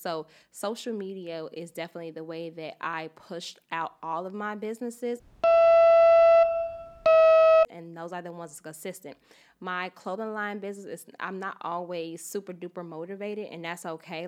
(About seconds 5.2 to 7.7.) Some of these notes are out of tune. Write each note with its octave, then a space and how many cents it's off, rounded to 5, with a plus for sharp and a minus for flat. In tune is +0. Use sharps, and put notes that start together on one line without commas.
E5 +20
E5 -40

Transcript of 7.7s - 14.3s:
and those are the ones that's consistent. My clothing line business is I'm not always super duper motivated, and that's okay.